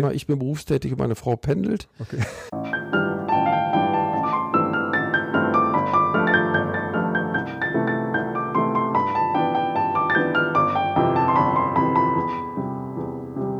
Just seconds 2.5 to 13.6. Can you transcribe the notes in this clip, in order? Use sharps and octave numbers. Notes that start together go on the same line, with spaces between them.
A1
G6
G2 E3 G3 D4 F6
A5
A1 G5
F5
G5
G2 E3 G3 D4 G5
A5
A1 A5
D6
C6
G2 E3 A3 C4 E6
F6
A1 A6
G6
G2 E3 A3 C4 F6
D6
G1 B5
D6
G2 F3 A3 F6
A6
G6
G1 G6
A6
G2 F3 A3 F6
G6
C2 G6
A6
C3 E3 A3
A6
C2 G6
D6
C3 E3 A3 C6
C6
G2 B5
A5
E3 B3 D4 G5
G5
G2 A5
D6
A6
E3 B3 D4 G6
F6
G1 D6
G5
F2 C3 E3 G5
A5
C6
G1 B5
C6
F2 C3 E3 B5
B5
E2
C3 G3
E2
C3 G3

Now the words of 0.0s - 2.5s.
immer, ich bin berufstätig und meine Frau pendelt. Okay.